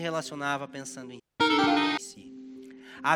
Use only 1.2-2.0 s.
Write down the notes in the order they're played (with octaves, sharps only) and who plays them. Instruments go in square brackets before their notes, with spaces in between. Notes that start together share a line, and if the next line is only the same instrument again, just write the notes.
[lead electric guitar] D#4 [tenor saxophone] A#4
[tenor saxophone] A4
[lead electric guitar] D4
[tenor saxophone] G4
[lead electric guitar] D4 [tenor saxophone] F4
[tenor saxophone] D#4